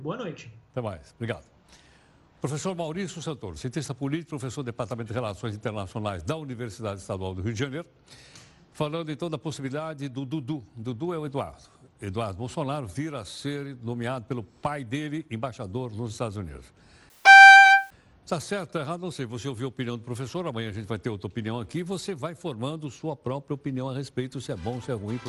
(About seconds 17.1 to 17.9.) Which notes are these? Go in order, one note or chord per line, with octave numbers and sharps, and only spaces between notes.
G5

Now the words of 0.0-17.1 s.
Boa noite. Até mais. Obrigado. Professor Maurício Santoro, cientista político, professor do Departamento de Relações Internacionais da Universidade Estadual do Rio de Janeiro, falando então da possibilidade do Dudu. Dudu é o Eduardo. Eduardo Bolsonaro vir a ser nomeado pelo pai dele embaixador nos Estados Unidos.